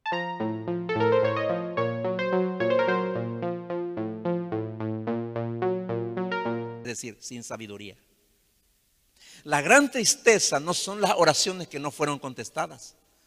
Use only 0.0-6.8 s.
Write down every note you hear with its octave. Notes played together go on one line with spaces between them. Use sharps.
A5
F3 A#5
A2
F3
A4
A2 A#4
C5
A2 C#5
D#5
F3
A#2 C#5
F#3
C5
F#3
A#2 C#5
C5
A#4
F#3 C5
A#2
F3
F3
A2
F3
A2
A2
A#2
A#2
F#3
A#2
F#3
A#4
A#2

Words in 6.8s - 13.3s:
decir, sin sabiduría. La gran tristeza no son las oraciones que no fueron contestadas,